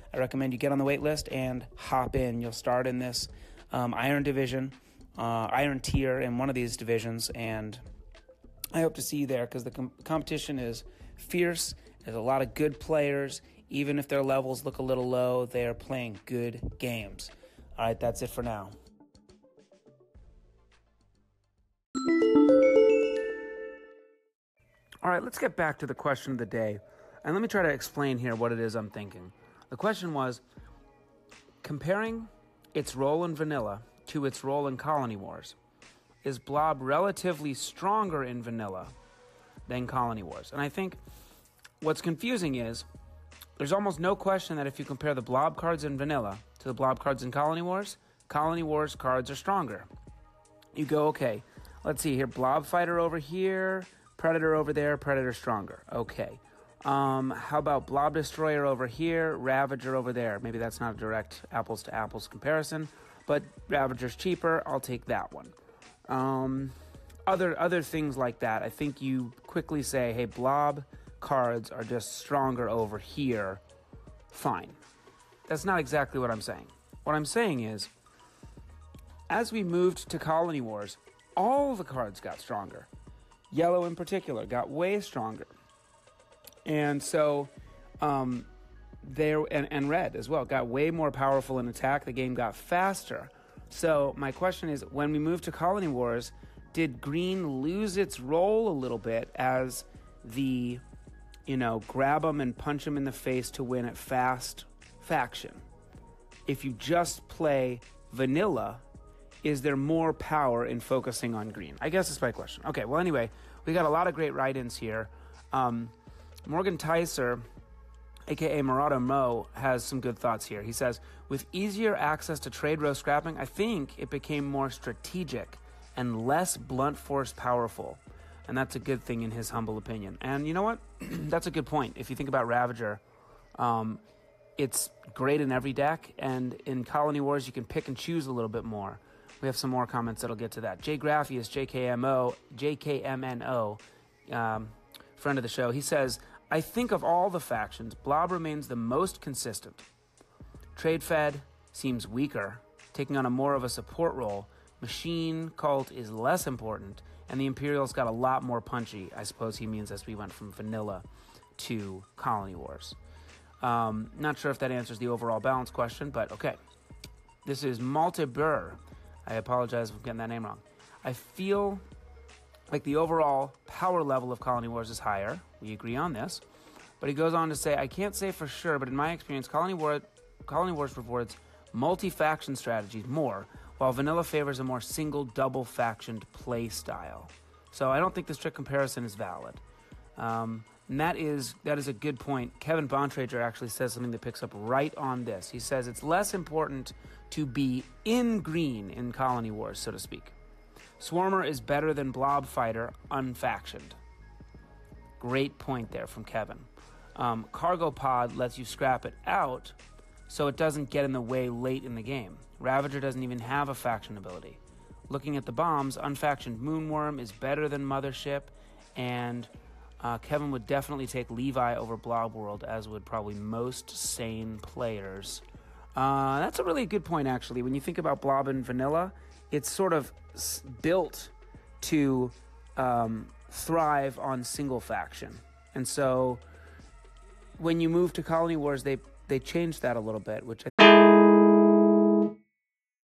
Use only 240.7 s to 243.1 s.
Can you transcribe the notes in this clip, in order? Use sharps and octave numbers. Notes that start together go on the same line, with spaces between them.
G#3 A3 D#4 E4 G#4